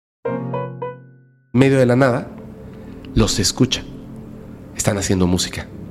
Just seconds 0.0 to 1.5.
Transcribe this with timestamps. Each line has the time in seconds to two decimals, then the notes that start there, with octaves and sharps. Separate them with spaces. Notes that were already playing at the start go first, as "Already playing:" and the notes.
0.25 C3 F3 A#3 C#4 A#4 C5
0.53 B4 C#5
0.82 B4